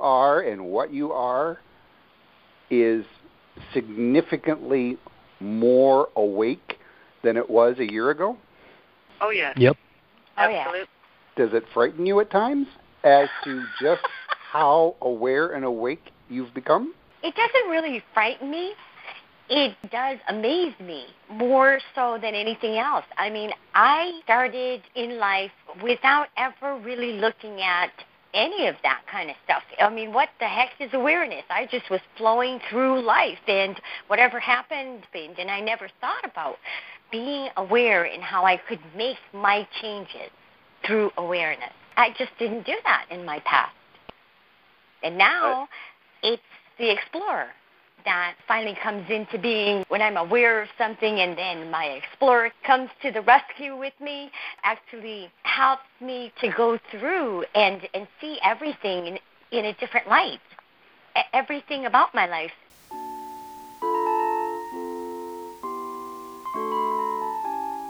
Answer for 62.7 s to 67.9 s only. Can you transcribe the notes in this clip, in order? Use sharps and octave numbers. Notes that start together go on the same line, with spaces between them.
A#3 D4 F#4 A5
D4 F4 A4 B5
A#5
A5
A#5
C4 F4 A4
B3 E4 G4 C6
C6
A3 D4 F#4 A4 C#6
B5
C6
B5
A#5
A5
A5
C#4 E4 G4 G#5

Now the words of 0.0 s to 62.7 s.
are and what you are is significantly more awake than it was a year ago? Oh yeah. Yep. Oh yeah. Does it frighten you at times as to just how aware and awake you've become? It doesn't really frighten me. It does amaze me more so than anything else. I mean, I started in life without ever really looking at any of that kind of stuff. I mean, what the heck is awareness? I just was flowing through life and whatever happened, and I never thought about being aware in how I could make my changes through awareness. I just didn't do that in my past. And now it's the explorer. that finally comes into being when I'm aware of something and then my explorer comes to the rescue with me actually helps me to go through and, and see everything in, in a different light. Everything about my life